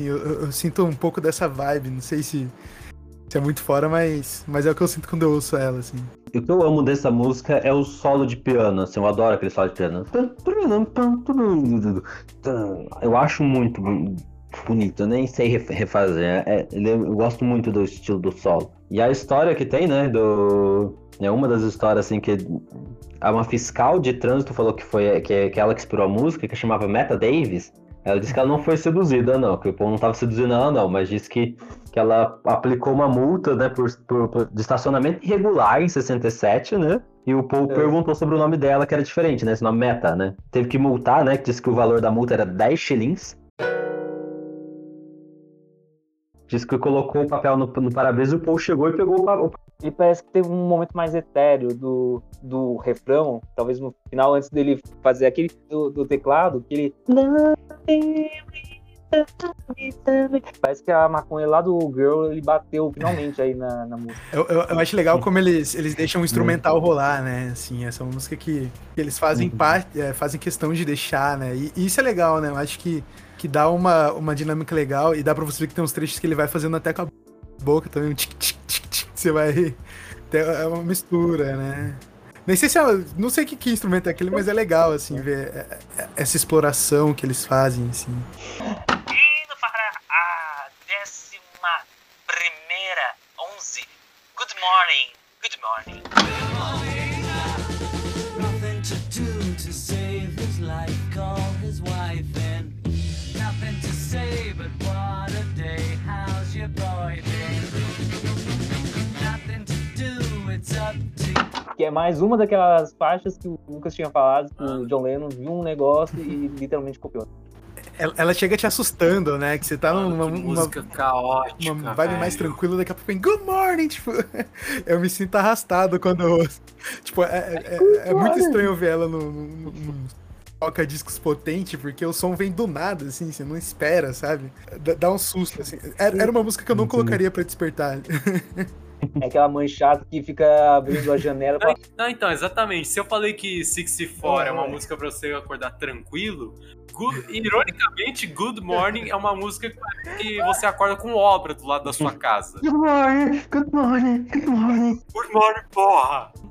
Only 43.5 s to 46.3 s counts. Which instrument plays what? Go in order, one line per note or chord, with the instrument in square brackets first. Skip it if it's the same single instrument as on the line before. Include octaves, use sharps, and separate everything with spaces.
[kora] D#3 F#3 B4